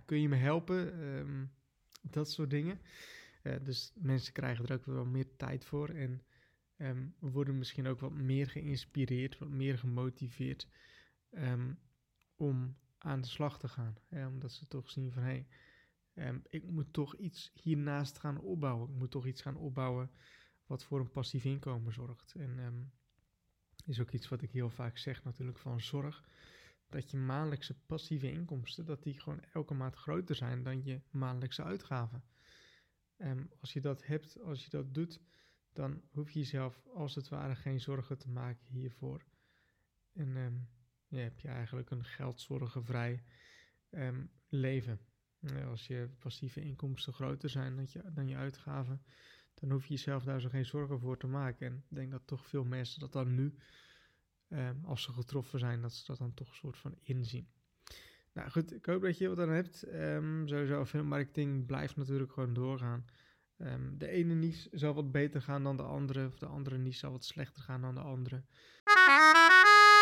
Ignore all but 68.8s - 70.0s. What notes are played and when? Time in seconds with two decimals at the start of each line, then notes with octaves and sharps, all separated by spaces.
68.88 G#4
68.96 F#4
69.08 C#4
69.19 D#4
69.34 E4
69.49 F#4
69.64 G#4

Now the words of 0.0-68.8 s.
kun je me helpen? Um, dat soort dingen. Uh, dus mensen krijgen er ook wel meer tijd voor en... Um, worden misschien ook wat meer geïnspireerd, wat meer gemotiveerd um, om aan de slag te gaan. Omdat ze toch zien van hé, hey, um, ik moet toch iets hiernaast gaan opbouwen. Ik moet toch iets gaan opbouwen wat voor een passief inkomen zorgt. En is ook iets wat ik heel vaak zeg natuurlijk van zorg dat je maandelijkse passieve inkomsten, dat die gewoon elke maand groter zijn dan je maandelijkse uitgaven. En als je dat hebt, als je dat doet, dan hoef je jezelf als het ware geen zorgen te maken hiervoor. En ja, heb je eigenlijk een geldzorgenvrij ehm, leven. als je passieve inkomsten groter zijn dan je, dan je uitgaven, dan hoef je jezelf daar zo geen zorgen voor te maken. En ik denk dat toch veel mensen dat dan nu, ehm, als ze getroffen zijn, dat ze dat dan toch een soort van inzien. Nou goed, ik hoop dat je wat aan hebt. Um, sowieso, marketing blijft natuurlijk gewoon doorgaan. Ehm, de ene niche zal wat beter gaan dan de andere, of de andere niche zal wat slechter gaan dan de andere.